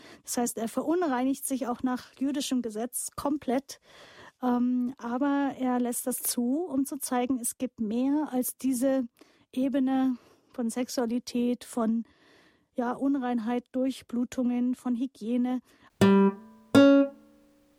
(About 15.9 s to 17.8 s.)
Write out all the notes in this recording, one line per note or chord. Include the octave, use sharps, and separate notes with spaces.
G3
C#4